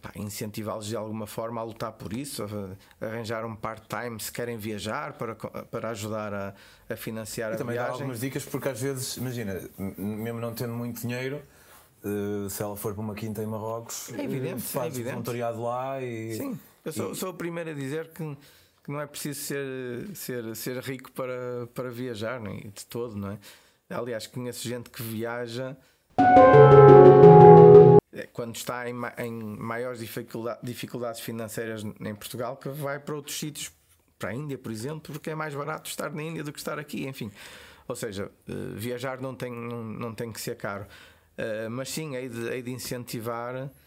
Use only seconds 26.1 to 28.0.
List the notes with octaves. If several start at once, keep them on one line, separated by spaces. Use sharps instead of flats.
C#4 F#5
C#4 C5
C#3 A4
C#3 G#4
C#4 F#4
C#4 F#4
E3 G#4
C3 F#4
C3 G#4
C3 G#4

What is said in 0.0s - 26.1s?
incentivá-los de alguma forma a lutar por isso, a, arranjar um part-time se querem viajar para, para ajudar a, a financiar e a também viagem. Também algumas dicas, porque às vezes, imagina, mesmo não tendo muito dinheiro, eh, se ela for para uma quinta em Marrocos, é evidente, eh, faz é evidente. voluntariado lá e. Sim, eu sou, e... sou o primeiro a dizer que, que não é preciso ser, ser, ser rico para, para viajar, nem de todo, não é? Aliás, conheço gente que viaja